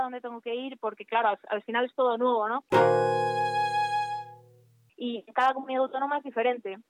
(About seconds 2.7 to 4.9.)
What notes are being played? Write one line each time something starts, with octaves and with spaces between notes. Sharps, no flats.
A#2 D#3 A#3 F#4 B4 C5 G#5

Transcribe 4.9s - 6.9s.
Y cada comunidad autónoma es diferente.